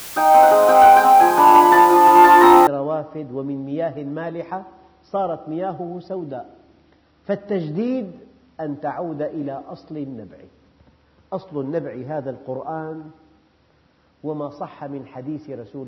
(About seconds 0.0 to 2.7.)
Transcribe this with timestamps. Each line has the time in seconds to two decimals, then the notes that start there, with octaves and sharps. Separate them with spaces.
0.16 D#4 G5
0.34 C4
0.43 F#5
0.51 G#3
0.68 C4 G5
0.82 G#3 F#5
0.96 G5
1.04 C4
1.20 F3 G#5
1.37 D4 B5
1.54 D4 B5
1.72 F3 A5
1.89 F3
2.07 F3
2.24 F4 A5
2.41 C4 A#5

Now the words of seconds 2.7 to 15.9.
روافد ومن مياه مالحة صارت مياهه سوداء. فالتجديد أن تعود إلى أصل النبع. أصل النبع هذا القرآن وما صح من حديث رسول